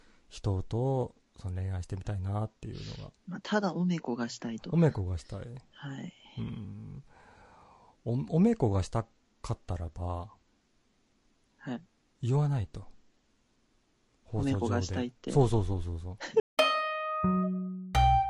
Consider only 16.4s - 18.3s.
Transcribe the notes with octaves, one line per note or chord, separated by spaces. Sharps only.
D#5
F#3
B1 G5